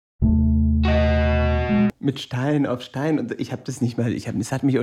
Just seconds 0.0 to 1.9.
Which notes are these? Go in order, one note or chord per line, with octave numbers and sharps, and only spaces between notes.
D#2 C3 A3
F#4 D#5
G#3